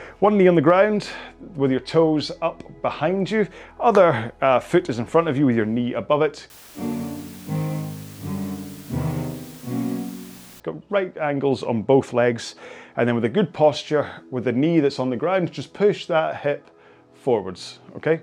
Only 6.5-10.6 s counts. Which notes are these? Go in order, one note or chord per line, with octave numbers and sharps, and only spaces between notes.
F#2 D3 F#3 A#3 D4
G#2 D#3 G#3 C4
F#2 D3 G3
E2 C3 D#3
B2 F#3 A#3 C#4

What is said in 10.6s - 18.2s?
Got right angles on both legs. And then with a good posture, with the knee that's on the ground, just push that hip forwards, okay?